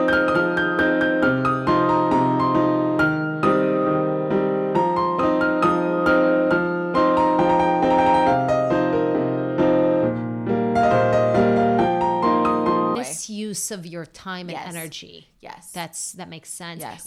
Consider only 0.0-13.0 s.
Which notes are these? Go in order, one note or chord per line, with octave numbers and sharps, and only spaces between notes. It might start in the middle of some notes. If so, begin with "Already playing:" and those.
Already playing: F3 C4 D#4 D#6
G6
F6
D#6
F3 F6
G6
C4 D#4 G6
G6
C3 F6
D#6
F3 D#4 C6
A#5
C3 A#5
C6
F3 D#4
D#3 F6
G3 C4 D#4 D#6
D#3
G3 C4 D#4
F3 A#5
C6
C4 D#4 D#6
F6
F3 D#6
C4 D#4 F6
F3 F6
C4 D#4 C6
A#5
F3 G5
A#5
G5
C4 D#4 G5
A#5
G5
A#5
G5
C3 F5
D#5
F3 C4 D#4 C5
A#4
C3
F3 C4 D#4
A#2
G3 A#3
F5
D#5
A#2 C5
D#5
G3 A#3 F5
F5
F3 G5
A#5
A#3 D#4 C6
D#6
F3 C6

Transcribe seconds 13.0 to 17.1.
misuse of your time Yes. and energy. yes. That's that makes sense. Yes.